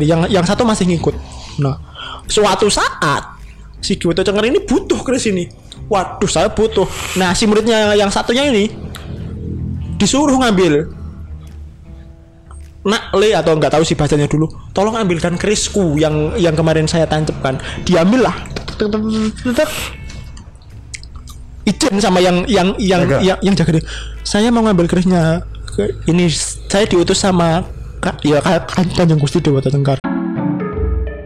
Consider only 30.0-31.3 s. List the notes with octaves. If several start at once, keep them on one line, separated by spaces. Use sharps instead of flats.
F#3 A3 C4 C#4 E4
C3 D#3 F#3 D4
G#4 A4
B1 E2
D5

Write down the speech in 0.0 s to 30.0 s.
ini, yang yang satu masih ngikut. Nah, suatu saat si Dewata Cengkar ini butuh keris ini. Waduh, saya butuh. Nah, si muridnya yang satunya ini disuruh ngambil. Nak le atau nggak tahu sih bacanya dulu. Tolong ambilkan kerisku yang yang kemarin saya tancapkan. Diambil Izin sama yang yang yang Jaga. yang, yang jaga dia. Saya mau ngambil kerisnya. Ke- Ini saya diutus sama Kak, ya Kak- Kan- Kanjeng Gusti Dewa Tengkar